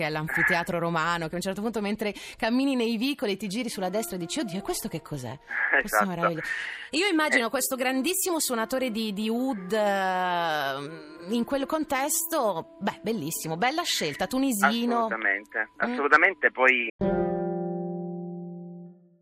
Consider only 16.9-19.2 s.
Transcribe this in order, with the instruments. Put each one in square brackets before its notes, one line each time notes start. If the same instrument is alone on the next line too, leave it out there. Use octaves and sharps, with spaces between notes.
[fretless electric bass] F3 G3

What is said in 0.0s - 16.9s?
è l'anfiteatro romano, che a un certo punto mentre cammini nei vicoli ti giri sulla destra e dici oddio questo che cos'è? Questo Esatto. Io immagino questo grandissimo suonatore di, di oud eh, in quel contesto, beh, bellissimo, bella scelta, tunisino. Assolutamente, Mm. assolutamente. Poi